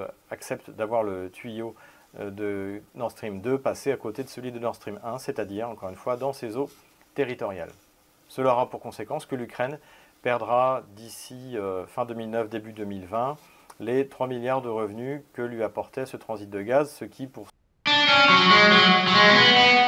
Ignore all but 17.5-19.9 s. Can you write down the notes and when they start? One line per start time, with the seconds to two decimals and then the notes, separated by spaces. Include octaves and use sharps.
17.87 D4
18.08 C#4
18.29 F#3
18.50 G#3
18.72 F#3
19.07 F#3
19.14 G#3
19.30 C#4
19.35 B3
19.56 B3